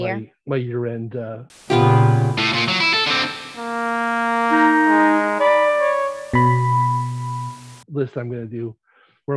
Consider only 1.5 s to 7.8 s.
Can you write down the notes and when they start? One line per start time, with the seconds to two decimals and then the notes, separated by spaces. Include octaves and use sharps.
1.70 A#2 C#3 B3 F4 G4
2.38 A2
2.53 A#2
2.68 F#3
2.80 E4
2.93 A4
3.07 D3 C4
3.57 A#3
4.51 D#4
4.86 G#3
5.40 D5 B5
5.80 C#5
6.34 B2 B5